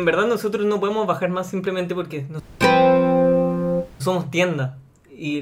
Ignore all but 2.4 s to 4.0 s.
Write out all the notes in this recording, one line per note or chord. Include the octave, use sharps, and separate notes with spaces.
F3 C4 B4